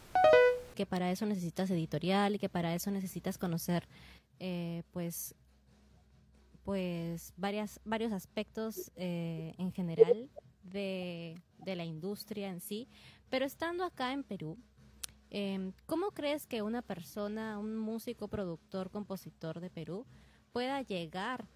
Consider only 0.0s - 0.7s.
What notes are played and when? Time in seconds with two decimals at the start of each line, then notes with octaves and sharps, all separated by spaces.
0.15 F#5
0.24 D#5
0.33 B4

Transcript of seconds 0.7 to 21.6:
que para eso necesitas editorial y que para eso necesitas conocer eh, pues pues varias, varios aspectos eh, en general de, de, la industria en sí. Pero estando acá en Perú, eh, ¿cómo crees que una persona, un músico, productor, compositor de Perú, pueda llegar